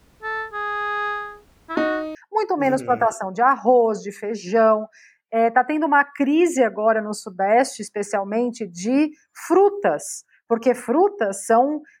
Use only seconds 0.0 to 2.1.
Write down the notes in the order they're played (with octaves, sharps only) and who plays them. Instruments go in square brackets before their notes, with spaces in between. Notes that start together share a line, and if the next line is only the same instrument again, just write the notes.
[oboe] A4
G#4
E4
[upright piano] D#4 [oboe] F#4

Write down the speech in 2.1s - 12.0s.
muito menos uhum. plantação de arroz, de feijão. Está é, tá tendo uma crise agora no Sudeste, especialmente de frutas, porque frutas são